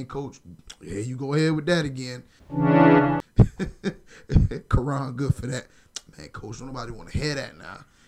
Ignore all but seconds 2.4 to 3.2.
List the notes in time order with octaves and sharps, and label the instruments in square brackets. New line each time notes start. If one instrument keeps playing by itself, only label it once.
[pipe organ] C#3 E3 C#4 D4